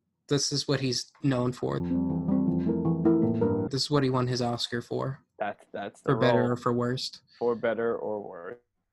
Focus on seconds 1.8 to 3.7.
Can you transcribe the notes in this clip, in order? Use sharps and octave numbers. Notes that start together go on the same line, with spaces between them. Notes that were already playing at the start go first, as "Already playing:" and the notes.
Already playing: F2
G3 C4
E3
G3 C4
F2 E3
A3 E4 A#4
E3
A3 E4 A#4
A2 A#3
G2 E4 A#4